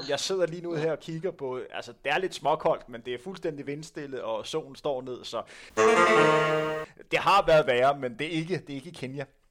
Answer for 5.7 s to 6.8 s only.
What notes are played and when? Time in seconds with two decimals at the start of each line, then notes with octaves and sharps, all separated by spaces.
5.76 A2
5.86 A#3
5.95 F3
6.05 A3
6.15 D#3